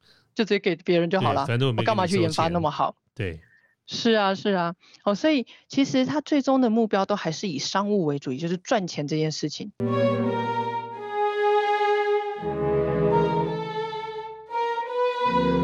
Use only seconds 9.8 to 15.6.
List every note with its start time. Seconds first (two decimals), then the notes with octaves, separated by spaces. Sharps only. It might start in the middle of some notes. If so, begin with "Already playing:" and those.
Already playing: A#2 G3 B3
9.91 C#5
10.26 A#4
10.97 G#4
12.41 D2 C#3 E3 G#3
13.11 A#4
13.47 A4
14.53 A#4
14.89 B4
15.24 D2 C3 F3 A#3